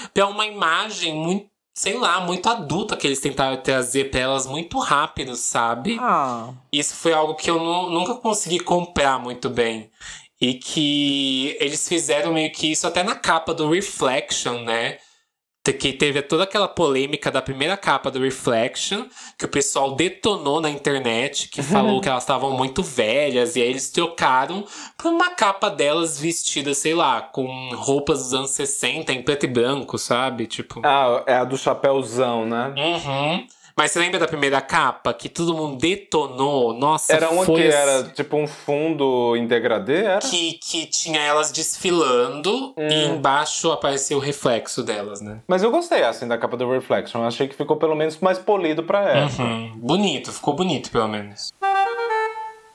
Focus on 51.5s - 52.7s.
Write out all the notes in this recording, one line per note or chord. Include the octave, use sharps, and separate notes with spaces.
G4
G4
A#4
A#4
A4